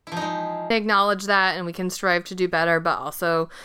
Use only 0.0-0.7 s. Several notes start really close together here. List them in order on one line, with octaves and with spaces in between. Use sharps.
E4 F3 D#4 G#3